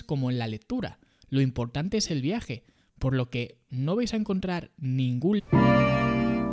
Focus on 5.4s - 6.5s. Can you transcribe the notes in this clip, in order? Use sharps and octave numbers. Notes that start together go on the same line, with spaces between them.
C2 C#3 A#3 D5 B5